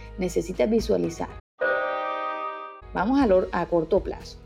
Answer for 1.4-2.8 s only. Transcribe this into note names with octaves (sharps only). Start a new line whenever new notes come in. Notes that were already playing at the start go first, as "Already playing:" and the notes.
D#4 G4 C5 D5 E5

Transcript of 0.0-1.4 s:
necesitas visualizar.